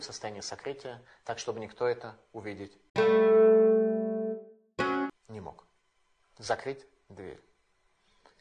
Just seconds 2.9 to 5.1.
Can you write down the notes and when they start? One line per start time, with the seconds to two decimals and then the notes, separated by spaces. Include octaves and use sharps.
2.96 G3 A3
4.79 F#3 C#4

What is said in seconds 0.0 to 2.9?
состоянии сокрытия, так чтобы никто это увидеть